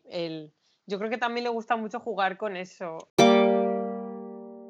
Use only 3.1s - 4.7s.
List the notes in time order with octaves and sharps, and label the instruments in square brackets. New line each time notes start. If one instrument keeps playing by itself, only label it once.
[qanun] G3 A#3 D6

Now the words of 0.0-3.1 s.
El, yo creo que también le gusta mucho jugar con eso.